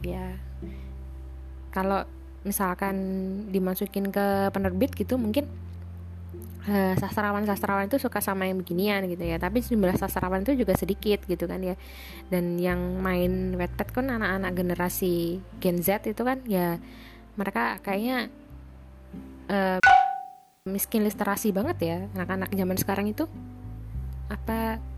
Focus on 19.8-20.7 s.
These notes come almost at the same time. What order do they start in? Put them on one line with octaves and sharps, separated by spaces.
F#6 G5 F#5